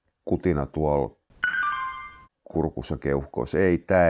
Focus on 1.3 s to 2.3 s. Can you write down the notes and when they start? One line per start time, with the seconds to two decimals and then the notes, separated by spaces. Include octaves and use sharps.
1.44 F#6
1.53 G6
1.63 D6
1.72 C6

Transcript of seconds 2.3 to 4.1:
kurkussa keuhkoissa. Ei, tämä